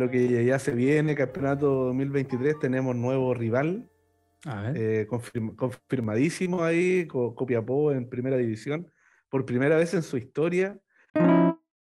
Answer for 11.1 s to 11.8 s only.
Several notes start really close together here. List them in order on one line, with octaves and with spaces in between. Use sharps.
D#4 F3 C#4 E4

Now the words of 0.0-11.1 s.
lo que ya se viene, Campeonato 2023, tenemos nuevo rival, A ver. eh, confirm- confirmadísimo ahí, Co- Copiapó en primera división, por primera vez en su historia.